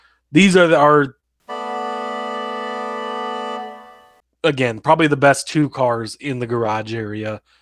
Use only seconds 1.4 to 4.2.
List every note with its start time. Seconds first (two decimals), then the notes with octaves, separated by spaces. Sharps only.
1.49 A3 B3 D5 B5